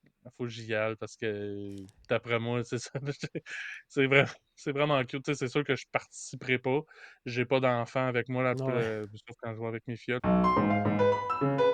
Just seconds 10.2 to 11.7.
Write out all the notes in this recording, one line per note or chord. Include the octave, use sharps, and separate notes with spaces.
B1
C6
G#2
F5
G#2
B4
B5
E6
C#3
B4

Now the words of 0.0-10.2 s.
il faut que j'y aille parce que, d'après moi, c'est ça. C'est vrai, c'est vraiment cute. C'est sûr que je participerai pas. J'ai pas d'enfant avec moi, là, Ah euh, sauf quand je vais avec mes filles,